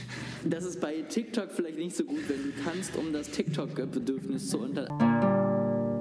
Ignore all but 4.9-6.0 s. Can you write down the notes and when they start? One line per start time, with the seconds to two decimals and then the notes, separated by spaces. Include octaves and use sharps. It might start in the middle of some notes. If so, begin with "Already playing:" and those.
Already playing: D3 D4
5.00 A#2 A#3
5.22 G3